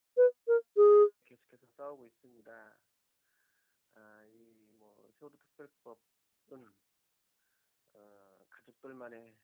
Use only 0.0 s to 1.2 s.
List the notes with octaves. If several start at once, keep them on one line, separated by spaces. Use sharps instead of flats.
B4
A#4
G#4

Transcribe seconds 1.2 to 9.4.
계속해서 싸우고 있습니다. 아, 이뭐 세월호 특별법은 어, 가족들만의